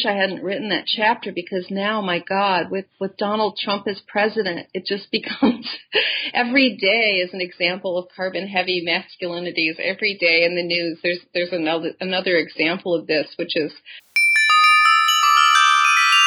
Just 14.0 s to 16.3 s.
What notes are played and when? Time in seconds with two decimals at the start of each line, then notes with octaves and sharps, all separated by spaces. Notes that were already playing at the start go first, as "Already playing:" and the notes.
14.16 D7
14.36 A6
14.50 D#6
14.64 D7
14.85 E6
15.08 F#7
15.23 D6
15.37 F6
15.55 G6
15.85 D#7
15.97 B6
16.12 F7